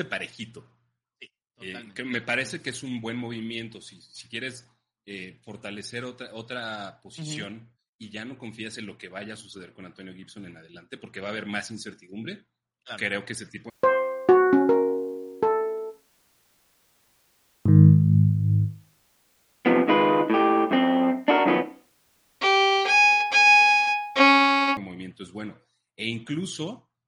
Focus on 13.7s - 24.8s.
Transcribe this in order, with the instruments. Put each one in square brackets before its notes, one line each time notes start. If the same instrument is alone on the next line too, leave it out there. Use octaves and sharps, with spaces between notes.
[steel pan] C5
F#4
C#4
A#4
A4
[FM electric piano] G#2 D#3
[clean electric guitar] F#2 C3 F3 B3
C#2 D#3 G#3 F4 B4
A2 G4
F#2 C4
D4 E4 F#4 A#4
F#2 D#3 F3 F#3 B3 C#4
[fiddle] G4
G#5
G#5
C#4